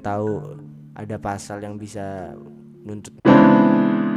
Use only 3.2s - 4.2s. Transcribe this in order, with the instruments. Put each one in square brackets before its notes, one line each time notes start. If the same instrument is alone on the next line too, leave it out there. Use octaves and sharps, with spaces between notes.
[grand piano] C#3 E3 G#3 B3 C4 D4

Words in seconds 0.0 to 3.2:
tahu ada pasal yang bisa nuntut